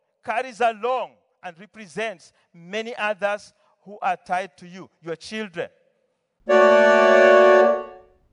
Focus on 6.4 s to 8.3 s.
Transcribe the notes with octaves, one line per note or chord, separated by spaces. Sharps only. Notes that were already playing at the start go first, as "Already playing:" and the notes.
A3 A#3 F#4 C#5 D5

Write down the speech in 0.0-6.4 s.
carries along and represents many others who are tied to you, your children.